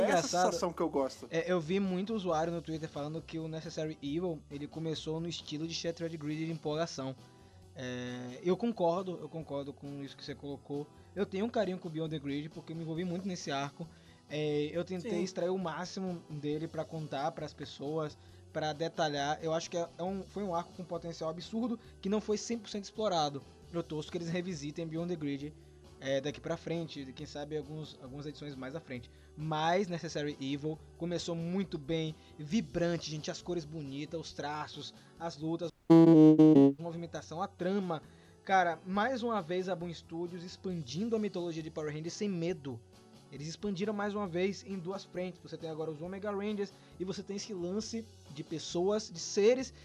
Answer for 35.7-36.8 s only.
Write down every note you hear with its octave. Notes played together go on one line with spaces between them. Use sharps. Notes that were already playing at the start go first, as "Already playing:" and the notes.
E3
E3
D#3
D#3
C#3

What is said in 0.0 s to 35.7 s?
É essa sensação que eu gosto. É, eu vi muito usuário no Twitter falando que o Necessary Evil ele começou no estilo de Shattered Grid de empolgação. É, eu concordo, eu concordo com isso que você colocou. Eu tenho um carinho com o Beyond the Grid porque eu me envolvi muito nesse arco. É, eu tentei Sim. extrair o máximo dele pra contar pras pessoas, pra detalhar. Eu acho que é é um, foi um arco com potencial absurdo que não foi 100% explorado. Eu torço que eles revisitem Beyond the Grid é, daqui pra frente, quem sabe alguns, algumas edições mais à frente. Mas Necessary Evil começou muito bem, vibrante, gente, as cores bonitas, os traços, as lutas,